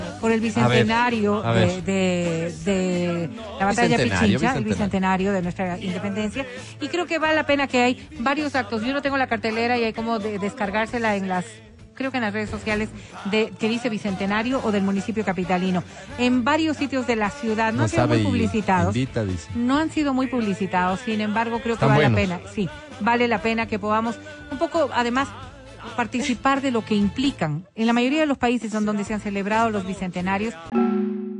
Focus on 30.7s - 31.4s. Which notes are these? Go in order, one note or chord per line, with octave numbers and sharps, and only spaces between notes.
G#3 A#3 F#4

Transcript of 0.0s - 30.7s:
por el bicentenario A ver, de, de, de la batalla de Bicentenario, Pichincha, el bicentenario. bicentenario de nuestra independencia. Y creo que vale la pena que hay varios actos. Yo no tengo la cartelera y hay como de- descargársela en las creo que en las redes sociales de que dice bicentenario o del municipio capitalino en varios sitios de la ciudad no, No han sido muy publicitados invita, dice. no han sido muy publicitados, sin embargo creo que vale buenos. la pena, sí, vale la pena que podamos un poco, además, participar de lo que implican. En la mayoría de los países en donde se han celebrado los bicentenarios,